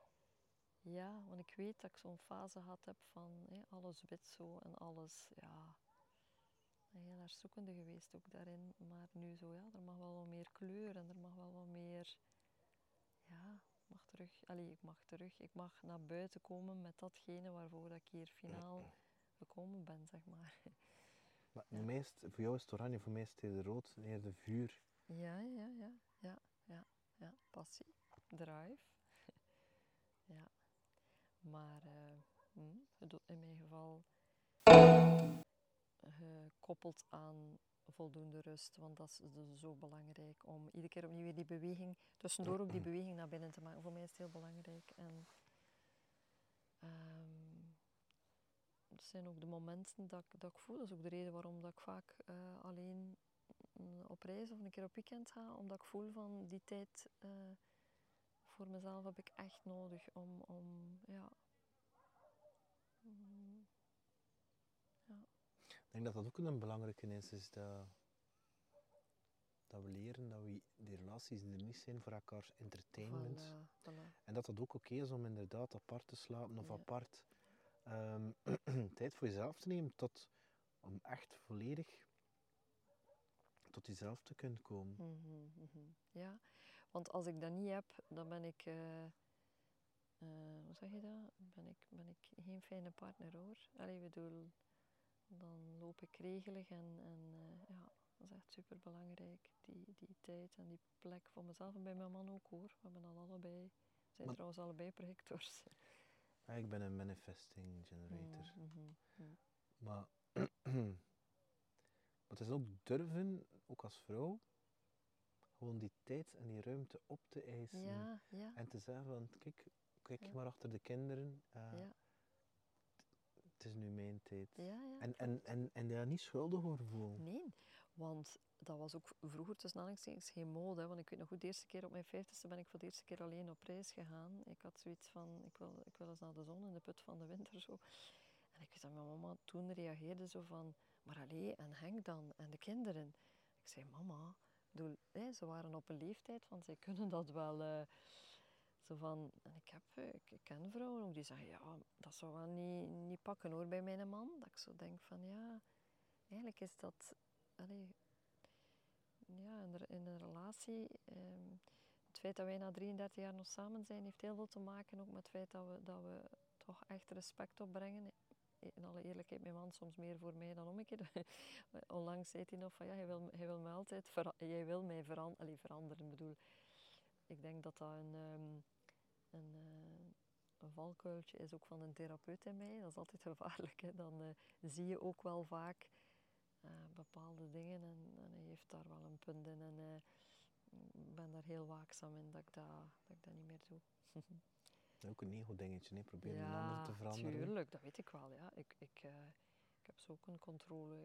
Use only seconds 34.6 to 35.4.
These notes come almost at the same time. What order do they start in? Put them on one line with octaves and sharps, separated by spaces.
A3 E3 B3